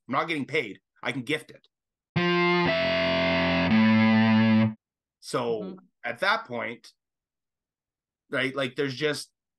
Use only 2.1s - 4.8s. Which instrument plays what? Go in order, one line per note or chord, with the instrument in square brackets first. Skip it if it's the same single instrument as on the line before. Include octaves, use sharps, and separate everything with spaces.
[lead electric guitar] F3
F2 E5
A2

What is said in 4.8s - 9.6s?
So mm-hmm. at that point, right, like there's just